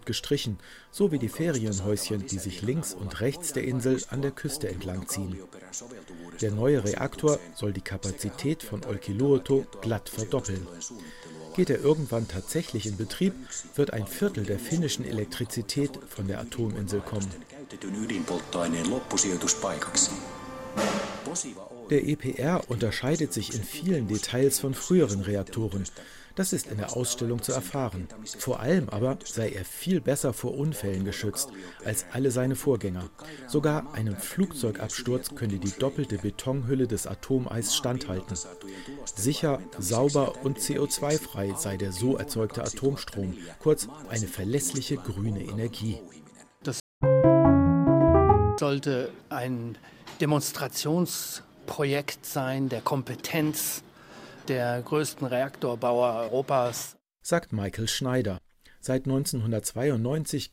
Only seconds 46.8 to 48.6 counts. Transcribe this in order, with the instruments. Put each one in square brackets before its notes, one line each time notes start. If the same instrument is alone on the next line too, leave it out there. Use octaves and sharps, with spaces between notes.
[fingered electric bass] C#3 [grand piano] C5
[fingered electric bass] C#3 [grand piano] E4
[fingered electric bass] F2 [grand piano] C#4
[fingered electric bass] E3
[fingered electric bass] C#3 [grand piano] E4
[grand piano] E4
[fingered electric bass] E2
[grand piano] G4
[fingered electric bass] G#2 [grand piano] G#4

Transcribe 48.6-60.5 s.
sollte ein Demonstrationsprojekt sein der Kompetenz der größten Reaktorbauer Europas sagt Michael Schneider. Seit 1992